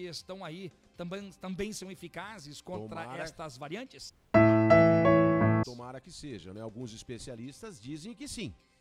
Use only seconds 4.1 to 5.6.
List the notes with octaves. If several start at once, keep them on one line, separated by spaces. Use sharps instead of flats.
A2 E5
E3 E5
E3 C#5
A2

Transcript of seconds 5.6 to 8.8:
Tomara que seja, né? Alguns especialistas dizem que sim.